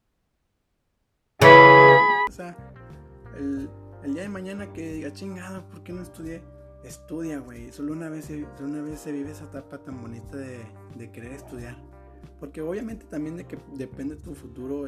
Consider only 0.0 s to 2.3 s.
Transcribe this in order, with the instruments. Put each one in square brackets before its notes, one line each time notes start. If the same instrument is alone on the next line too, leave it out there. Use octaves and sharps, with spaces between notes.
[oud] C#3 E3 [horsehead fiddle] G#4 B5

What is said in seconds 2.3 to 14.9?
O sea, el, el, día de mañana que diga, chingado, ¿por qué no estudié? Estudia, güey. Solo una vez, solo una vez se vive esa etapa tan bonita de, de querer estudiar. Porque obviamente también de que depende tu futuro.